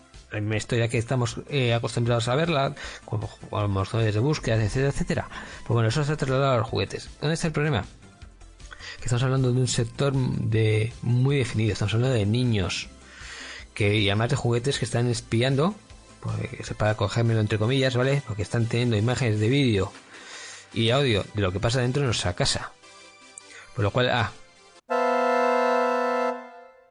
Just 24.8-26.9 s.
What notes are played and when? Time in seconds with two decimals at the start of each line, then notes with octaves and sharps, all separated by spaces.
24.90 B3 C5 E5 F5 A5